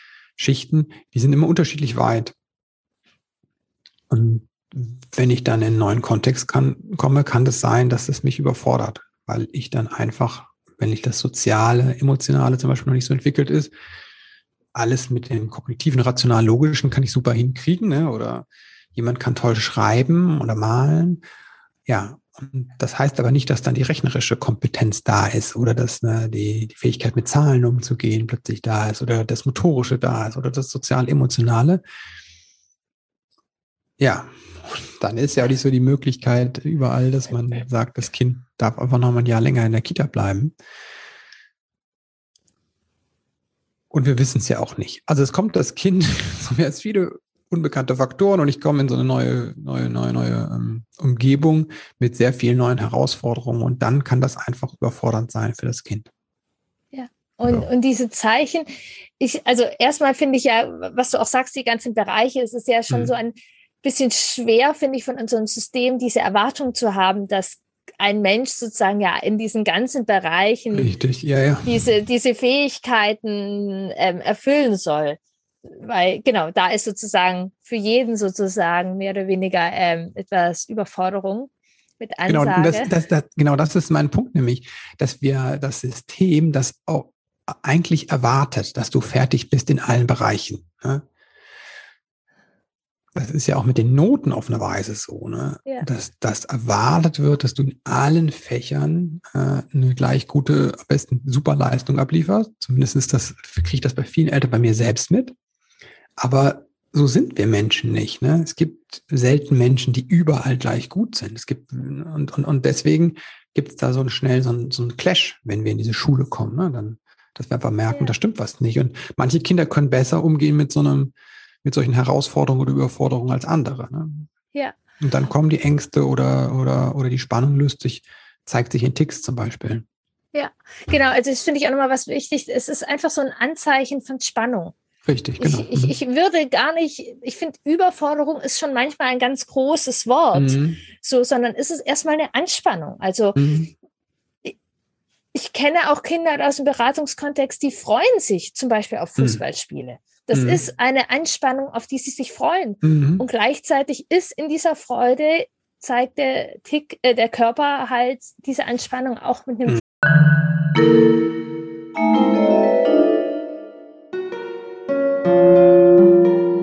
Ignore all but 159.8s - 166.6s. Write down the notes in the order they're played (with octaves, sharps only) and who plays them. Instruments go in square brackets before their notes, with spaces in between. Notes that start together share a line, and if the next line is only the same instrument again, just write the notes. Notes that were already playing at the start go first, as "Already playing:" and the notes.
[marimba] D3 E3
A#3 E4 A4 A#4
[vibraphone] A3 A#3 D#4 E5 G#5 A#5
G#3 C4 E4 A#4 C5 G5
A4 C5 C#5 D#5 G5 A#5
F#4 E5
B4 E5
D4 D#4 F4 A4 C#5 D#5
[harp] F#4
A#4
C#4
F3
F4
G3
A#4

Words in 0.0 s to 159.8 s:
Schichten, die sind immer unterschiedlich weit. Und wenn ich dann in einen neuen Kontext kann, komme, kann das sein, dass es mich überfordert, weil ich dann einfach, wenn ich das Soziale, Emotionale zum Beispiel noch nicht so entwickelt ist, alles mit dem kognitiven, rational logischen kann ich super hinkriegen, ne? oder jemand kann toll schreiben oder malen. Ja, und das heißt aber nicht, dass dann die rechnerische Kompetenz da ist oder dass ne, die, die Fähigkeit mit Zahlen umzugehen plötzlich da ist oder das Motorische da ist oder das sozial-emotionale. Ja, dann ist ja auch nicht so die Möglichkeit überall, dass man sagt, das Kind darf einfach noch mal ein Jahr länger in der Kita bleiben. Und wir wissen es ja auch nicht. Also es kommt das Kind, so mehr als viele unbekannte Faktoren und ich komme in so eine neue, neue, neue, neue ähm, Umgebung mit sehr vielen neuen Herausforderungen und dann kann das einfach überfordernd sein für das Kind. Ja. Und, ja. und diese Zeichen, ich, also erstmal finde ich ja, was du auch sagst, die ganzen Bereiche, es ist ja schon mhm. so ein bisschen schwer, finde ich, von unserem System diese Erwartung zu haben, dass ein Mensch sozusagen ja in diesen ganzen Bereichen Richtig, ja, ja. Diese, diese Fähigkeiten ähm, erfüllen soll weil genau, da ist sozusagen für jeden sozusagen mehr oder weniger ähm, etwas Überforderung mit genau, Ansage. Genau das, das, das, genau, das ist mein Punkt, nämlich, dass wir das System, das auch eigentlich erwartet, dass du fertig bist in allen Bereichen. Ne? Das ist ja auch mit den Noten auf eine Weise so, ne? Ja. dass das erwartet wird, dass du in allen Fächern äh, eine gleich gute, am besten Superleistung ablieferst. Zumindest ist das, kriege ich das bei vielen Eltern bei mir selbst mit. Aber so sind wir Menschen nicht. Ne? Es gibt selten Menschen, die überall gleich gut sind. Es gibt und, und, und deswegen gibt es da so schnell so ein, so ein Clash, wenn wir in diese Schule kommen. Ne? Dann, dass wir einfach merken, ja. da stimmt was nicht. Und manche Kinder können besser umgehen mit so einem, mit solchen Herausforderungen oder Überforderungen als andere. Ne? Ja. Und dann kommen die Ängste oder, oder, oder die Spannung löst sich, zeigt sich in Ticks zum Beispiel. Ja, genau. Also das finde ich auch nochmal was wichtig. Es ist einfach so ein Anzeichen von Spannung. Richtig, genau. Ich, ich, ich würde gar nicht, ich finde, Überforderung ist schon manchmal ein ganz großes Wort, mhm. so, sondern ist es erstmal eine Anspannung. Also mhm. ich, ich, kenne auch Kinder aus dem Beratungskontext, die freuen sich zum Beispiel auf mhm. Fußballspiele. Das mhm. ist eine Anspannung, auf die sie sich freuen. Mhm. Und gleichzeitig ist in dieser Freude zeigt der Tick, äh, der Körper halt diese Anspannung auch mit einem mhm.